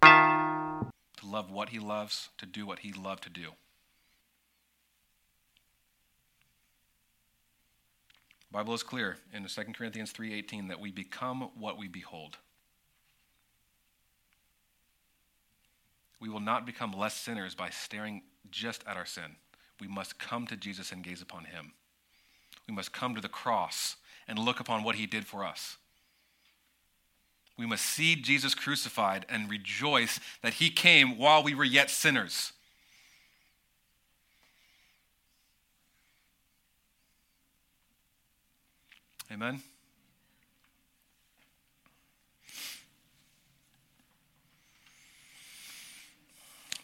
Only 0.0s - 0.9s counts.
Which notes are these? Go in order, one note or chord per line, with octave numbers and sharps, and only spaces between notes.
D#3 F4 E5 A5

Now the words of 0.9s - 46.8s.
to love what he loves, to do what he loved to do. Bible is clear in 2 Corinthians 3:18 that we become what we behold. We will not become less sinners by staring just at our sin. We must come to Jesus and gaze upon him. We must come to the cross and look upon what he did for us. We must see Jesus crucified and rejoice that he came while we were yet sinners. Amen.